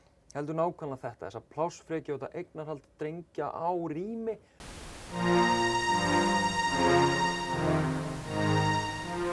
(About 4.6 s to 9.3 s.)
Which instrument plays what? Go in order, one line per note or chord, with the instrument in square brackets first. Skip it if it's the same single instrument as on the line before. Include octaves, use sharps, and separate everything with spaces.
[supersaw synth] A#2 F3 A#5
G2 F3
F2 C#3 F3
F2 C3 D#3
G#2 D#3 A#5
F3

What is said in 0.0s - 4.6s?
heldur nákvæmlega þetta, þessa plássfreki og þetta eignarhald drengja á rými